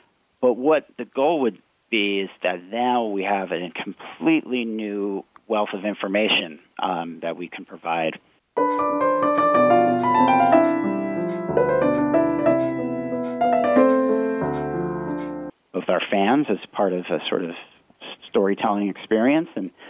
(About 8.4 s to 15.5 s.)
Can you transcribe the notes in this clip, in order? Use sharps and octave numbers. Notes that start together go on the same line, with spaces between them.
D4 B4 B5
D5 D6
D4
C5 C6
D4 D5 D6
D5 D6
B2 D5 D6
F4 F5
B2
B5
C4 A5
G5
F5
D4 E4 E5
G3
F3
D2
B4
C5
B2 D4 D5
D4 D5
B3 E4 E5
D5
C3 E4 E5
B3
B3
B3 F5
E5
D5
A3 C4 C5
A3
D2
F3
D4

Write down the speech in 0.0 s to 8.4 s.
But what the goal would be is that now we have a completely new wealth of information um, that we can provide